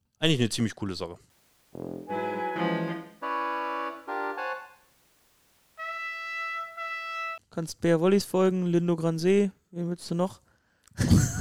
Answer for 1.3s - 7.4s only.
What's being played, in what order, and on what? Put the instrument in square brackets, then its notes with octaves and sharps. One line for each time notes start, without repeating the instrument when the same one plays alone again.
[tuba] F1
[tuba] G#2 [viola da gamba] F#3 E4 [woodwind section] B4 G#5
[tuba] E3 [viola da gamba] F3 G#3 C#4
[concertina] C#4 E4 B4 C#5 D5
D4 F4 G4 A#4
C5 C#5 F#5 G#5 A5
[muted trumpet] E5
E5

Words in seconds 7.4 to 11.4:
Kannst Bär Wollis folgen, Lindo Gransee, wen willst du noch?